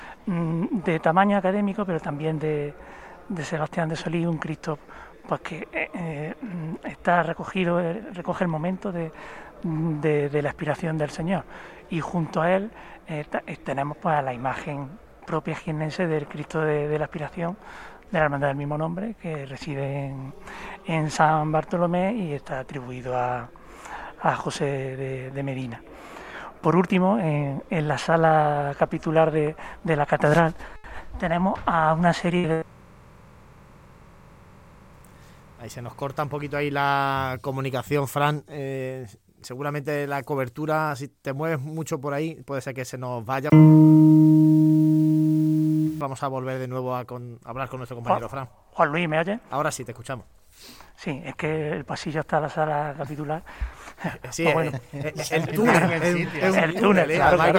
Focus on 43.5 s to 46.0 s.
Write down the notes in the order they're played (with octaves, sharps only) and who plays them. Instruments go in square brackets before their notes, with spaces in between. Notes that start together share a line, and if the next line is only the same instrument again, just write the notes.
[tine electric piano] D#3 D#4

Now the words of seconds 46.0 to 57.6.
Vamos a volver de nuevo a, hablar con nuestro compañero Fran. Juan Luis, ¿me oye? Ahora sí, te escuchamos. Sí, es que el pasillo está en la sala capitular Sí, bueno. el, túnel. El, túnel,